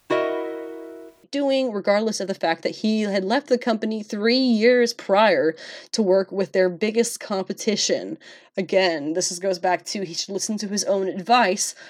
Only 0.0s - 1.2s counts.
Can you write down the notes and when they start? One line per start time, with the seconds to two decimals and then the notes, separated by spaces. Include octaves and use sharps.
0.10 E4 F#4 A#4 D#5 E5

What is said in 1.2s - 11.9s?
doing, regardless of the fact that he had left the company three years prior to work with their biggest competition. Again, this is, goes back to he should listen to his own advice,